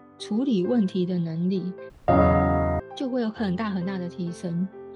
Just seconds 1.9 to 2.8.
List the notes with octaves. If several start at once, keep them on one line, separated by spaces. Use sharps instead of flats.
E2 C#3 F#3 D#5 F5